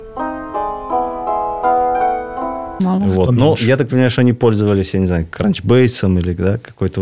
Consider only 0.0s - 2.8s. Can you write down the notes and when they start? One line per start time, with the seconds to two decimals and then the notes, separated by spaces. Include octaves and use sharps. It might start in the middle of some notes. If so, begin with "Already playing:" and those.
Already playing: A3
0.16 C4 D#4
0.54 G#3 D5
0.90 B3 E4
1.27 G#3 E5
1.63 B3 E4 F5
1.95 G5
2.00 A3 F#5
2.37 C4 E4